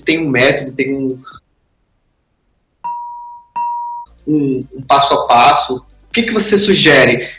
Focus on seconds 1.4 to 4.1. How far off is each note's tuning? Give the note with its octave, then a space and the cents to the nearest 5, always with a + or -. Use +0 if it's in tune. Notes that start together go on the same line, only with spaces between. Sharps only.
A#5 +45
A#5 +40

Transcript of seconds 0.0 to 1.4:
Tem um método, tem um,